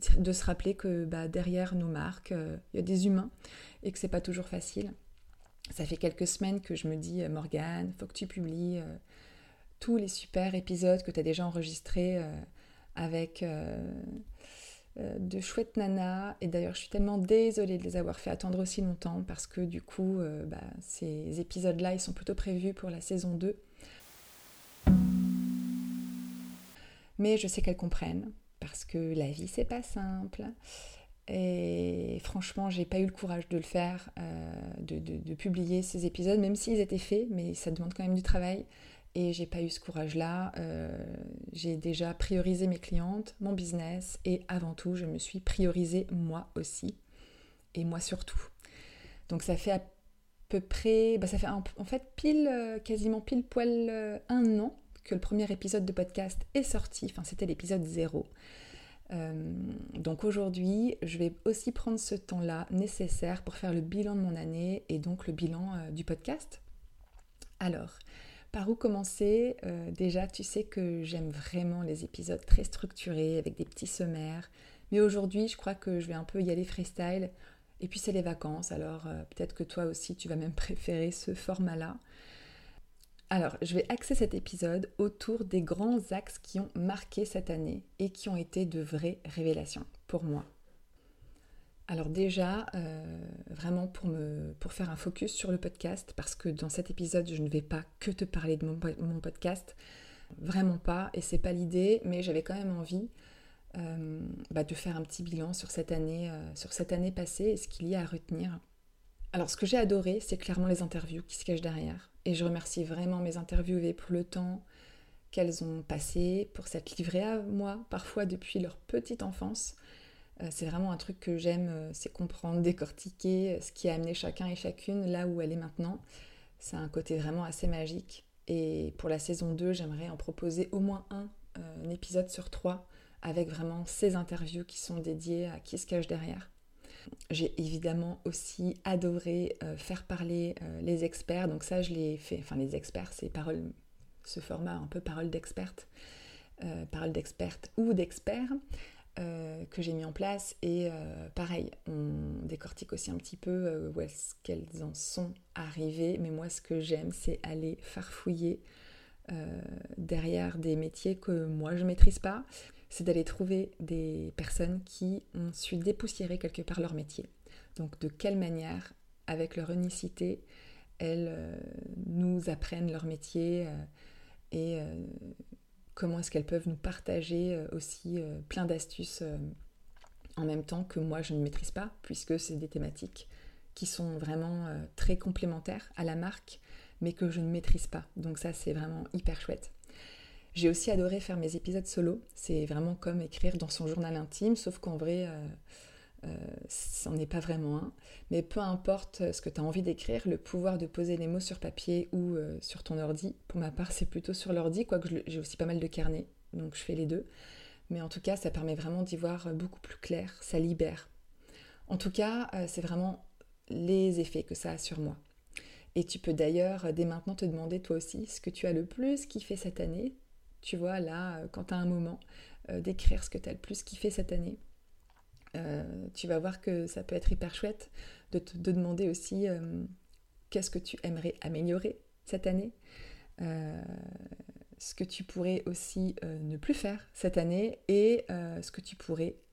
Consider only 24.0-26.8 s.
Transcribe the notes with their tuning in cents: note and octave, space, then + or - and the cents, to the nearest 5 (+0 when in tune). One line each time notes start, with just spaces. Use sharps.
F#3 +0 B3 +0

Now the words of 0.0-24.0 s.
de, se rappeler que bah, derrière nos marques, euh, il y a des humains et que c'est pas toujours facile. Ça fait quelques semaines que je me dis, Morgane, faut que tu publies euh, tous les super épisodes que tu as déjà enregistrés avec euh, de chouettes nanas. Et d'ailleurs, je suis tellement désolée de les avoir fait attendre aussi longtemps parce que du coup, euh, bah, ces épisodes-là, ils sont plutôt prévus pour la saison 2.